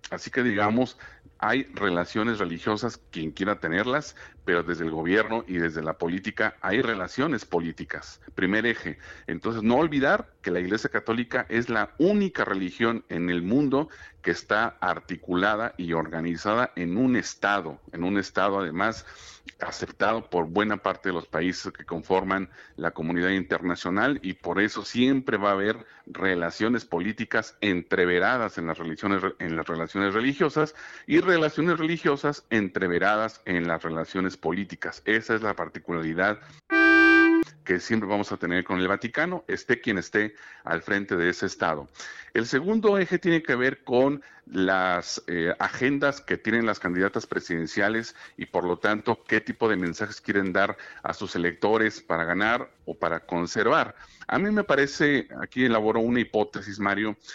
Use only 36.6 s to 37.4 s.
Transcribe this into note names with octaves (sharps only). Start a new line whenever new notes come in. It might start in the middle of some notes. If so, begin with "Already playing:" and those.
E4 G4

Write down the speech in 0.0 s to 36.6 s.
Así que digamos, hay relaciones religiosas, quien quiera tenerlas, pero desde el gobierno y desde la política hay relaciones políticas. Primer eje. Entonces, no olvidar que la Iglesia Católica es la única religión en el mundo que está articulada y organizada en un Estado, en un Estado además aceptado por buena parte de los países que conforman la comunidad internacional y por eso siempre va a haber relaciones políticas entreveradas en las religiones en las relaciones religiosas y relaciones religiosas entreveradas en las relaciones políticas. Esa es la particularidad